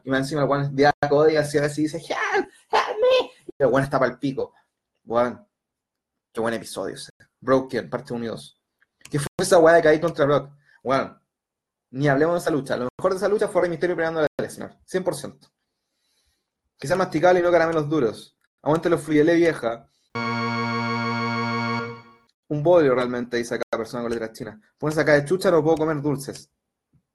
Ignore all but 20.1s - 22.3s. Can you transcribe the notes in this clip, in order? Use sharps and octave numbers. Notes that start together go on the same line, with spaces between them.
A#2 C#6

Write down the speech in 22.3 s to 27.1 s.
Un bodrio realmente, dice la persona con letras chinas. Pones acá de chucha, no puedo comer dulces.